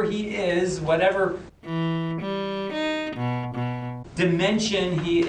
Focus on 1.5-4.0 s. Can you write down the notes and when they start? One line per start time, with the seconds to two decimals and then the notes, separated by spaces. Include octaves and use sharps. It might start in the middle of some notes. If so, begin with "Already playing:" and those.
1.65 E3
2.21 G3
2.73 D#4
3.16 B2
3.55 B2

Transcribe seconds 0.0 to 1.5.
he is, whatever